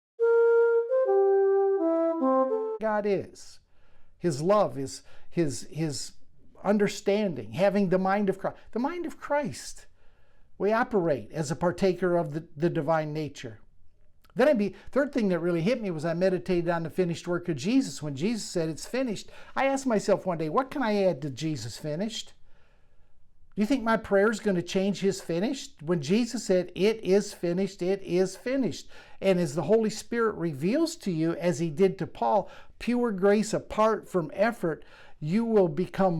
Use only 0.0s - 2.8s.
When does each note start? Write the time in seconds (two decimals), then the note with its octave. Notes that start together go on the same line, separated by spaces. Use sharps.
0.20 A#4
0.90 C5
1.07 G4
1.79 E4
2.20 C4
2.50 A4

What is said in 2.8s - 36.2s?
God is, His love, His His His understanding, having the mind of Christ. The mind of Christ. We operate as a partaker of the, the divine nature. Then I be third thing that really hit me was I meditated on the finished work of Jesus. When Jesus said it's finished, I asked myself one day, what can I add to Jesus finished? Do you think my prayer is going to change his finished? When Jesus said, It is finished, it is finished. And as the Holy Spirit reveals to you, as he did to Paul, pure grace apart from effort, you will become